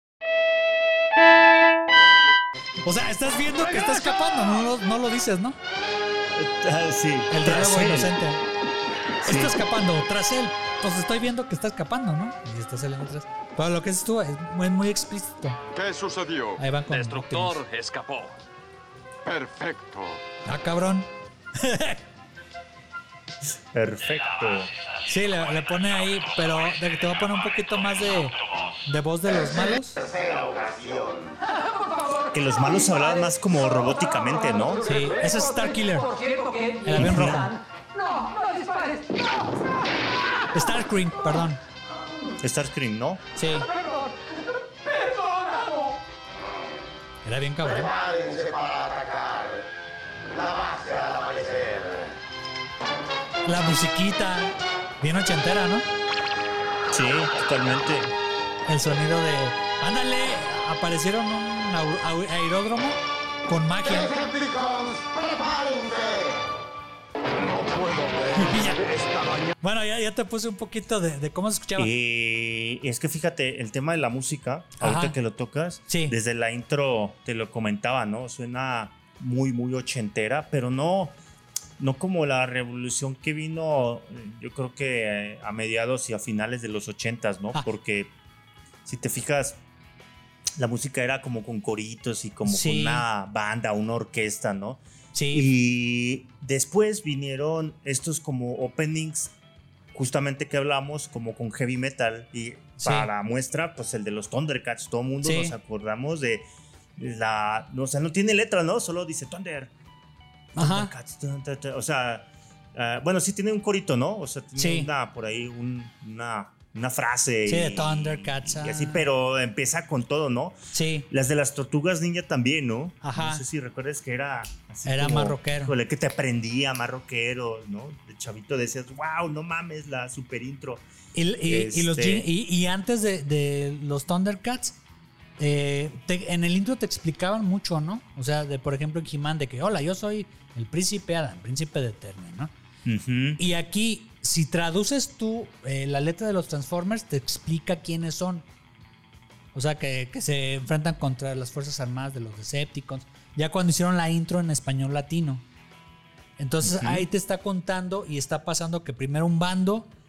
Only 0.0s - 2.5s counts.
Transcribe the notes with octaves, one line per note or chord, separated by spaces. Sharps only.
E5
E4 A5
B5 G6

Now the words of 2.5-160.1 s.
O sea, estás viendo que está escapando, no, lo- no lo dices, ¿no? Ah, sí. El diálogo él. inocente. Sí. Está escapando tras él. Pues estoy viendo que está escapando, ¿no? Y está saliendo atrás. Pero lo que es tú es muy, muy explícito. ¿Qué sucedió? Ahí van con Destructor escapó. Perfecto. Ah, cabrón. Perfecto. Sí, le, le pone ahí, pero de que te voy a poner un poquito más de, de voz de los malos. Que los malos hablaban más como robóticamente, ¿no? Sí, ese es Star Killer. El avión rojo. Starscream, perdón. Starscream, ¿no? Sí. Era bien cabrón. La musiquita, bien ochentera, ¿no? Sí, totalmente. El sonido de. Ándale, aparecieron un aeródromo con magia. Ya. Bueno, ya, ya te puse un poquito de, de cómo se escuchaba. Y es que fíjate, el tema de la música, Ajá. ahorita que lo tocas, Sí. desde la intro te lo comentaba, ¿no? Suena muy, muy ochentera, pero no, no como la revolución que vino, yo creo que eh, a mediados y a finales de los ochentas, ¿no? Ah. Porque si te fijas, la música era como con coritos y como Sí. con una banda, una orquesta, ¿no? Sí, Y después vinieron estos como openings, justamente que hablamos, como con heavy metal. Y Sí. para muestra, pues el de los Thundercats. Todo el mundo Sí. nos acordamos de la. O sea, no tiene letra, ¿no? Solo dice Thunder. ajá. Thundercats. O sea, ah, bueno, sí tiene un corito, ¿no? O sea, tiene Sí. una por ahí, un- una, una frase. Sí, de y- Thundercats, Y así, ah. pero empieza con todo, ¿no? Sí, Las de las tortugas ninja también, ¿no? Ajá. No sé si recuerdas que era así Era como, rockero. híjole, que te aprendía más rockero, ¿no? De chavito decías, wow, no mames, la super intro. Y, y- y los, Este- y, antes de, de los Thundercats, eh, te- en el intro te explicaban mucho, ¿no? O sea, de por ejemplo en He-Man, de que, hola, yo soy el príncipe Adam, príncipe de Eternia, ¿no? Y aquí, si traduces tú eh, la letra de los Transformers, te explica quiénes son. O sea, que, que se enfrentan contra las Fuerzas Armadas de los Decepticons. Ya cuando hicieron la intro en español latino. Entonces ahí te está contando y está pasando que primero un bando,